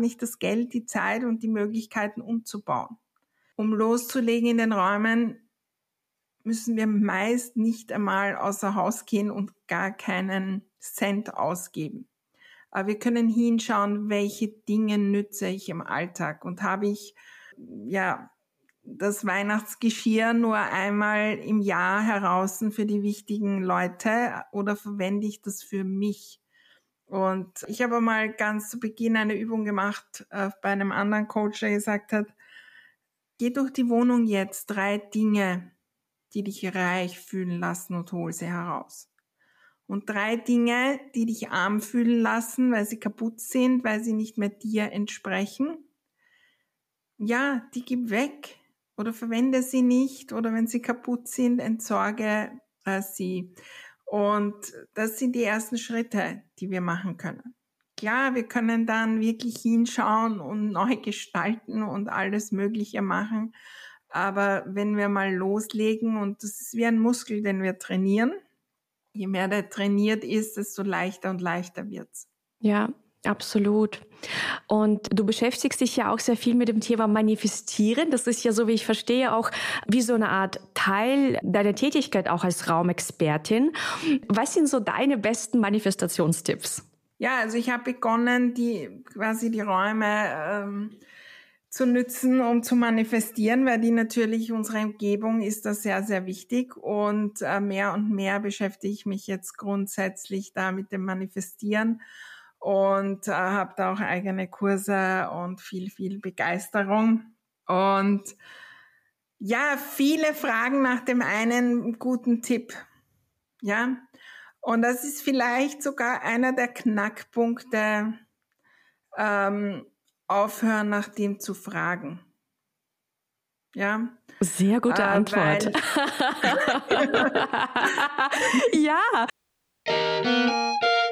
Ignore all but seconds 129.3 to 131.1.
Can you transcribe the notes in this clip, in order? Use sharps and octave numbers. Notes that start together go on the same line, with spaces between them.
G4 A#4 D#5
A#3 B3
G#5
A#4 F5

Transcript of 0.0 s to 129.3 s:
nicht das Geld, die Zeit und die Möglichkeiten umzubauen. Um loszulegen in den Räumen, müssen wir meist nicht einmal außer Haus gehen und gar keinen Cent ausgeben. Aber wir können hinschauen, welche Dinge nütze ich im Alltag und habe ich, ja, das Weihnachtsgeschirr nur einmal im Jahr heraus für die wichtigen Leute oder verwende ich das für mich? Und ich habe mal ganz zu Beginn eine Übung gemacht äh, bei einem anderen Coach, der gesagt hat, geh durch die Wohnung jetzt drei Dinge, die dich reich fühlen lassen und hol sie heraus. Und drei Dinge, die dich arm fühlen lassen, weil sie kaputt sind, weil sie nicht mehr dir entsprechen. Ja, die gib weg oder verwende sie nicht oder wenn sie kaputt sind, entsorge äh, sie. Und das sind die ersten Schritte, die wir machen können. Klar, wir können dann wirklich hinschauen und neu gestalten und alles Mögliche machen. Aber wenn wir mal loslegen, und das ist wie ein Muskel, den wir trainieren, je mehr der trainiert ist, desto leichter und leichter wird's. Ja, Absolut. Und du beschäftigst dich ja auch sehr viel mit dem Thema Manifestieren. Das ist ja, so wie ich verstehe, auch wie so eine Art Teil deiner Tätigkeit auch als Raumexpertin. Was sind so deine besten Manifestationstipps? Ja, also ich habe begonnen, die quasi die Räume ähm, zu nützen, um zu manifestieren, weil die natürlich unsere Umgebung ist das sehr, sehr wichtig und äh, mehr und mehr beschäftige ich mich jetzt grundsätzlich da mit dem Manifestieren und äh, habe da auch eigene Kurse und viel, viel Begeisterung und ja, viele fragen nach dem einen guten Tipp. Ja, und das ist vielleicht sogar einer der Knackpunkte, ähm, aufhören, nach dem zu fragen. Ja. Sehr gute äh, Antwort. ja,